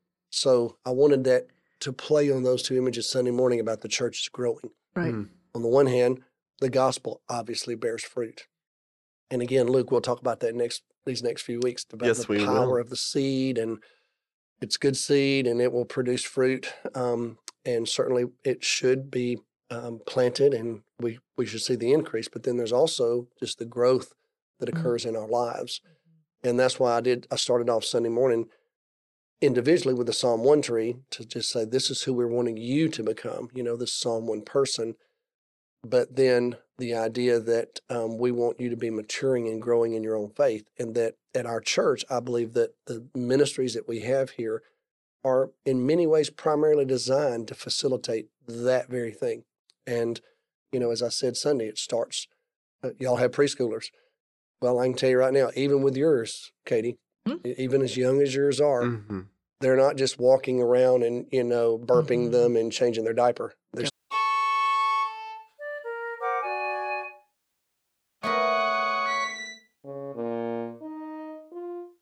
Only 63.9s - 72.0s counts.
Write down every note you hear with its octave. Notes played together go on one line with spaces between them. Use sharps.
A4 C#6
D5
A#4
A#4 C5 F#5 D6
F#4 D5 G#5
A3 B3 A#4 C#5 F#5 C#6 D#6
B6
C#3
A#2
D#4
F4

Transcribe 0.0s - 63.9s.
So, I wanted that to play on those two images Sunday morning about the church is growing. Right. Mm. On the one hand, the gospel obviously bears fruit. And again, Luke, we'll talk about that next these next few weeks about Yes, the we power will. of the seed and it's good seed and it will produce fruit. Um, and certainly it should be um, planted and we, we should see the increase. But then there's also just the growth that Mhm. occurs in our lives. And that's why I did I started off Sunday morning individually with the Psalm 1 tree to just say this is who we're wanting you to become, you know, this Psalm 1 person. But then the idea that um, we want you to be maturing and growing in your own faith, and that at our church, I believe that the ministries that we have here are in many ways primarily designed to facilitate that very thing. And, you know, as I said Sunday, it starts, uh, y'all have preschoolers. Well, I can tell you right now, even with yours, Katy, Hmm. e- even as young as yours are, Mhm. they're not just walking around and you know burping Mhm. them and changing their diaper they're Yeah.